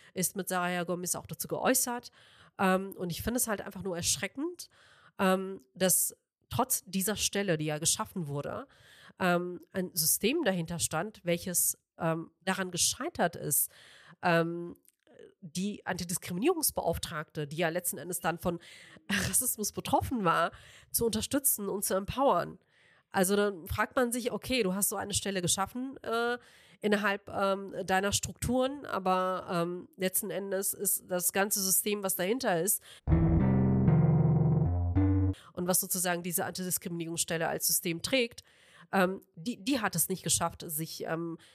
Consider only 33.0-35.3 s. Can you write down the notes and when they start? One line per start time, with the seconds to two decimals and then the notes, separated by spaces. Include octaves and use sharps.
33.08 D1 G1 D#2 E3
33.40 F1 C3 G3
33.88 F2 C3 D#3 F3
34.65 F2
34.96 F#2 D4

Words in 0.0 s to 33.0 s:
ist, mit Sarah Gomez auch dazu geäußert. Ähm, und ich finde es halt einfach nur erschreckend, ähm, dass trotz dieser Stelle, die ja geschaffen wurde, ähm, ein System dahinter stand, welches ähm, daran gescheitert ist, ähm, die Antidiskriminierungsbeauftragte, die ja letzten Endes dann von Rassismus betroffen war, zu unterstützen und zu empowern. Also dann fragt man sich, okay, du hast so eine Stelle geschaffen äh, innerhalb ähm, deiner Strukturen, aber ähm, letzten Endes ist das ganze System, was dahinter ist